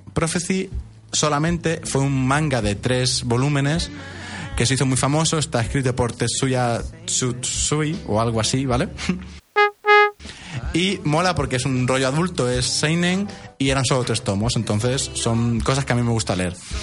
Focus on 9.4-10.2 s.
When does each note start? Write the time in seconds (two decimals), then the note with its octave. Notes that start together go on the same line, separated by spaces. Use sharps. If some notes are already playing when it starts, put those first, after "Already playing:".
9.57 G#4
9.87 G#4